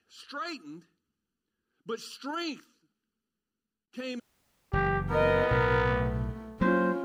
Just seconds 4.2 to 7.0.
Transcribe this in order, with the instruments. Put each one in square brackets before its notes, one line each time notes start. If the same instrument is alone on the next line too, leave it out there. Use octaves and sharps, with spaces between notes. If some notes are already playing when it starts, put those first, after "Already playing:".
[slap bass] F#1 E3 [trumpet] G4
[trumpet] B3 [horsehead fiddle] A#4 D#5
[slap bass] B1 A2 C3 [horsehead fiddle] A#4
[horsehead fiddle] A3
[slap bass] F#3 A#3 [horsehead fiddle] C#4 F4 [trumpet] C5